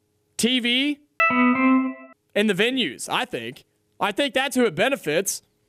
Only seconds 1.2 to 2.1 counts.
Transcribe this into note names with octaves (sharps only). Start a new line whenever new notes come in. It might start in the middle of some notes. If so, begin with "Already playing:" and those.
Already playing: E5
B3
C4